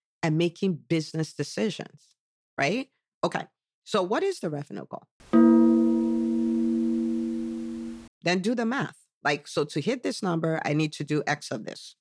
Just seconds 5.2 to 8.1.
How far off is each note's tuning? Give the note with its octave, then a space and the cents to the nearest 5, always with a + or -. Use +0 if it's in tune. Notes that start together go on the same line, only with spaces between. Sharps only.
A#3 +0 E4 +0 B4 +45